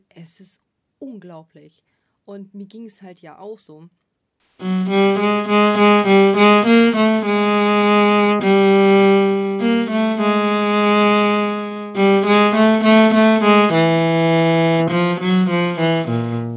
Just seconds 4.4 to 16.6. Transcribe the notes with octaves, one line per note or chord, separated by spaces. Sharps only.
F#3
G3
G#3
G#3
G#3
G3
G#3
A#3
A3
G#3
G3
A#3
A3
G#3
G3
G#3
A3
A3
A3
G#3
E3
F3
F#3
F3
E3
A#2